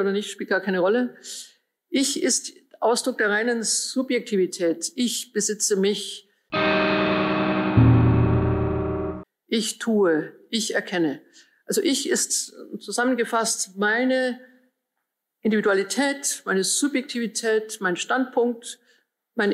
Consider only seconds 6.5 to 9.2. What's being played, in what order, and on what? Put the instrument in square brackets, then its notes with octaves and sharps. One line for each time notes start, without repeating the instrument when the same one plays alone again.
[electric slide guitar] F#3 G3 D#4
[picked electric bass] E1 A#2 C4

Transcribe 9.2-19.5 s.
ich tue, ich erkenne. Also ich ist zusammengefasst meine Individualität, meine Subjektivität, mein Standpunkt, mein